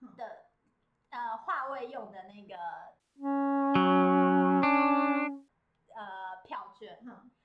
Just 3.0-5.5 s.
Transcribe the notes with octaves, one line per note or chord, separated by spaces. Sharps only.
C#4
F#3
D4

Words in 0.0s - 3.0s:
的，呃，话位用的那个